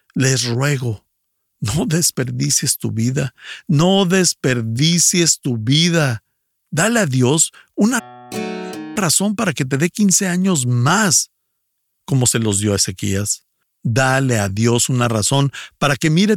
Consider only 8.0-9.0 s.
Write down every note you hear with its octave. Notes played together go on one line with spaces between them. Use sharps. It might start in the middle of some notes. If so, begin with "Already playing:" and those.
Already playing: B2
F#3 A3 D#4 F#4
D#3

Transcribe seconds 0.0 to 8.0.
les ruego, no desperdicies tu vida, no desperdicies tu vida. Dale a Dios una